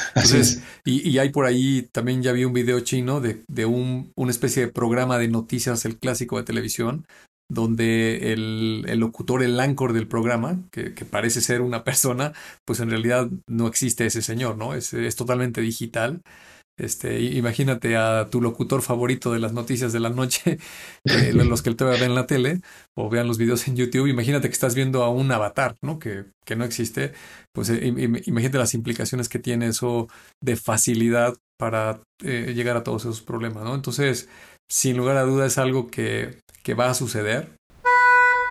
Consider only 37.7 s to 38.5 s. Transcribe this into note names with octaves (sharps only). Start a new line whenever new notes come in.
B4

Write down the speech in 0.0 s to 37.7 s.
Entonces, y, hay por ahí, también ya vi un video chino de, de un, una especie de programa de noticias, el clásico de televisión, donde el, el locutor, el anchor del programa, que, que, parece ser una persona, pues en realidad no existe ese señor, ¿no? Es, es totalmente digital. Este, imagínate a tu locutor favorito de las noticias de la noche, eh, los que te ven en la tele o vean los videos en YouTube. Imagínate que estás viendo a un avatar, ¿no? Que, que no existe. Pues eh, imagínate las implicaciones que tiene eso de facilidad para eh, llegar a todos esos problemas, ¿no? Entonces, sin lugar a duda es algo que, que va a suceder.